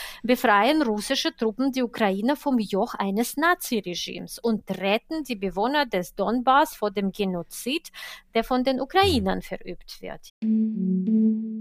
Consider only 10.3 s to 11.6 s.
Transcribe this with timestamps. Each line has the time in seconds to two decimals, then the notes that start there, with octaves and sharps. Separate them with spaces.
10.42 A3
10.75 F#3
11.07 A3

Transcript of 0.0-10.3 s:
befreien russische Truppen die Ukraine vom Joch eines Naziregimes und retten die Bewohner des Donbass vor dem Genozid, der von den Ukrainern mhm. verübt wird.